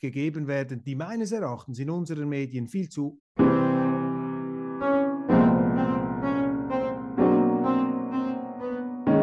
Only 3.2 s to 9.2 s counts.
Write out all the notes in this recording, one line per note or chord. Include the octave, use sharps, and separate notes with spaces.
C3 E3 G3 C4
C#4
C2 A#2 F3 G#3 B3 C4
C4
C#4
C4
B2 F#3 A#3 C4 D4 F#4
C4
C4
B3
D#3 G#3 C#4